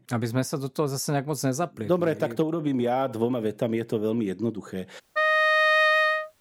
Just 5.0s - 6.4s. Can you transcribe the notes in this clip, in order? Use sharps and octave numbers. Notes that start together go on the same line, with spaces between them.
D#5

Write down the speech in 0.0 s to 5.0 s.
Aby sme sa do toho zase nejak moc nezapli. Dobre, tak to urobím ja dvoma vetami, je to veľmi jednoduché.